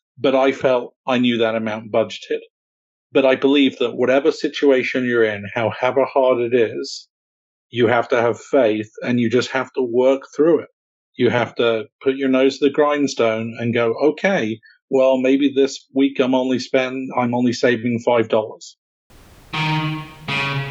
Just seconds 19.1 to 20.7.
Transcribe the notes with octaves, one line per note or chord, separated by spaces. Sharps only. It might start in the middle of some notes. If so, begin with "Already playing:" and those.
D#3
C#3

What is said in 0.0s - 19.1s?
but I felt I knew that amount budgeted. But I believe that whatever situation you're in, however hard it is, you have to have faith and you just have to work through it. You have to put your nose to the grindstone and go, okay, well, maybe this week I'm only spend, I'm only saving $5.